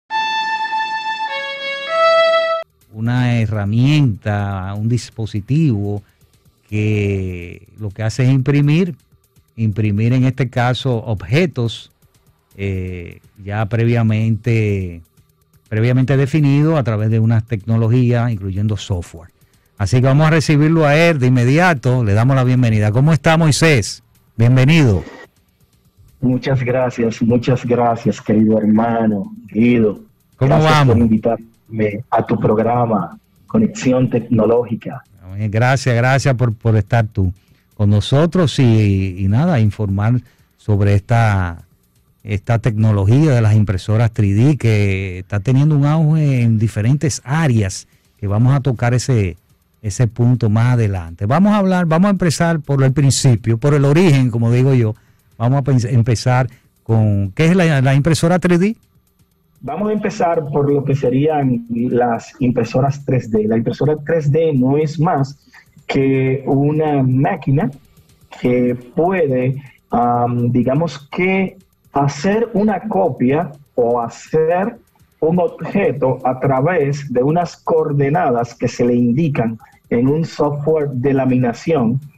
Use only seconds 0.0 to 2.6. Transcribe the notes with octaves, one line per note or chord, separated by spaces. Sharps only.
A5
A5
C#5
C#5
E5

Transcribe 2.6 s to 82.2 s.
una herramienta, un dispositivo que lo que hace es imprimir, imprimir en este caso objetos eh, ya previamente, previamente definidos a través de unas tecnologías, incluyendo software. Así que vamos a recibirlo a él de inmediato, le damos la bienvenida. ¿Cómo está Moisés? Bienvenido. Muchas gracias, muchas gracias, querido hermano, Guido. ¿Cómo gracias vamos? por invitarme a tu programa, Conexión Tecnológica. Gracias, gracias por, por estar tú con nosotros y, y nada, informar sobre esta, esta tecnología de las impresoras 3D que está teniendo un auge en diferentes áreas que vamos a tocar ese, ese punto más adelante. Vamos a hablar, vamos a empezar por el principio, por el origen, como digo yo. Vamos a empezar con, ¿qué es la, impresora 3D? Vamos a empezar por lo que serían las impresoras 3D. La impresora 3D no es más que una máquina que puede, am, digamos que, hacer una copia o hacer un objeto a través de unas coordenadas que se le indican en un software de laminación,